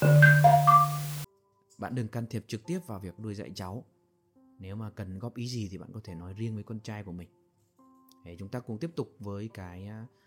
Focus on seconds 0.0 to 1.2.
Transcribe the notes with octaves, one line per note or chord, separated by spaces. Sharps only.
D3
G6
F5
D6